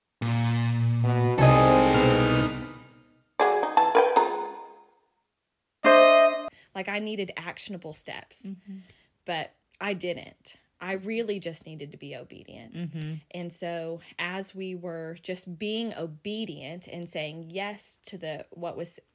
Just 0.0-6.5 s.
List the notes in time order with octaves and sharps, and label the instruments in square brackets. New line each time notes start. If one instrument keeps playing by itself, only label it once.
[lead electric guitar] A#2
[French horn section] B2
[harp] C2 G#4 D#5 [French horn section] G#3 C4 [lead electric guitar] D#4 A4
[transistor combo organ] B2 F6
[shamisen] F#3 G#4 D5
D#4
E3 A5
A#4 B4 G5
G#3 F4 A#5
[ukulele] D4 C5 [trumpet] D#5 [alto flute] E5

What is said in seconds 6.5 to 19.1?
Yeah. Like I needed actionable steps, mm-hmm. but I didn't. I really just needed to be obedient. Mm-hmm. And so as we were just being obedient and saying yes to the what was